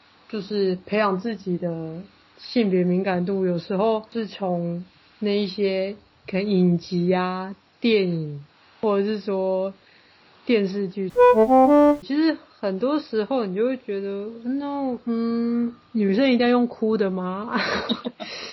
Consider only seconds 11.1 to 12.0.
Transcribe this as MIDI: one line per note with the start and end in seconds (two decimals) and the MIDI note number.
11.18 11.31 71
11.34 11.43 57
11.48 11.64 60
11.66 11.91 62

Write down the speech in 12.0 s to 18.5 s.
其实很多时候你就会觉得，no，嗯，女生一定要用哭的吗？